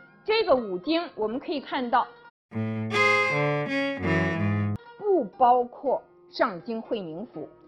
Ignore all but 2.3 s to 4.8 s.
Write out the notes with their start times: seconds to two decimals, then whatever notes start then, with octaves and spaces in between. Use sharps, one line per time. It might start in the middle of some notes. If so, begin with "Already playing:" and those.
2.52 A2
2.92 G#4 C5
3.33 D3
3.69 C#4
4.01 F#2 E3
4.37 G#2